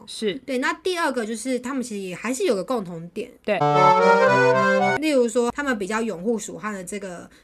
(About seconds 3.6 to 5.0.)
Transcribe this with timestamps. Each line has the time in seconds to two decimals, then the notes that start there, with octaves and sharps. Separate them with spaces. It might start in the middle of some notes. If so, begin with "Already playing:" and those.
Already playing: D3
3.74 F#3 A4
4.00 G3 A#4
4.20 C5
4.26 C3 B4
4.54 G3 C5
4.81 C3 F#5